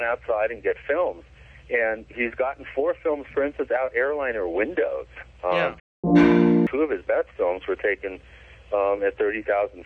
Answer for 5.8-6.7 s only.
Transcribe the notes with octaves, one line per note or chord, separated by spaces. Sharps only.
F3 A#3 D4